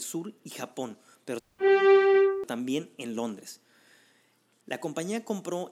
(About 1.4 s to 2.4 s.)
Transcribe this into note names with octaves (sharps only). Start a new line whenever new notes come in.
G4